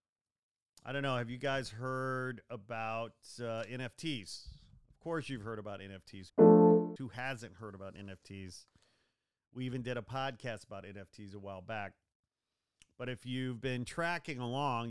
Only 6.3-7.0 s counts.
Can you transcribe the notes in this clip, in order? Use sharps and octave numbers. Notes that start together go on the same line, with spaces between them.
F3 A3 D4